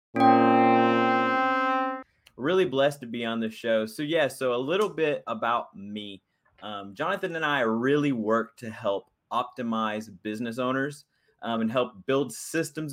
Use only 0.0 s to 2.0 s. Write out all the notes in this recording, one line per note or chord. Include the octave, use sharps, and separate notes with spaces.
A#2 C4 C#4 G5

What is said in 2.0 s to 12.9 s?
really blessed to be on the show. So, yeah, so a little bit about me. Um, Jonathan and I really work to help optimize business owners um, and help build systems